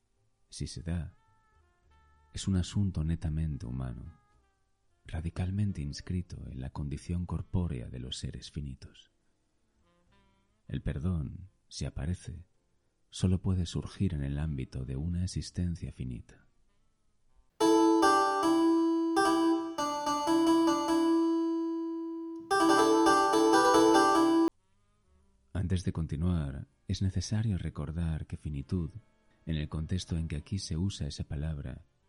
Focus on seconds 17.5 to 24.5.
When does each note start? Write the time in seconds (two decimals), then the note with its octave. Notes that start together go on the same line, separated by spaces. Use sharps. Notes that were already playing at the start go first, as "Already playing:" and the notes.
17.61 E4 A4
18.02 D4 G4
18.43 E4
19.17 G4
19.25 E4
19.78 D4
20.07 D4
20.27 E4
20.47 E4
20.67 D4
20.88 E4
22.51 G4
22.60 E4
22.69 D4 G4
22.78 E4 A4
23.06 D4 G4
23.33 E4 A4
23.53 G4 B4
23.65 B4
23.74 E4 A4
23.94 D4 G4
24.15 E4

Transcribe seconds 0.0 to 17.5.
si se da, es un asunto netamente humano, radicalmente inscrito en la condición corpórea de los seres finitos. El perdón, si aparece, solo puede surgir en el ámbito de una existencia finita.